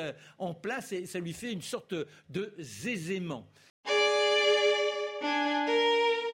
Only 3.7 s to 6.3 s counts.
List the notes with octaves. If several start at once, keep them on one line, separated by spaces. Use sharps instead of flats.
G#4 D5
D4 G#5
A#4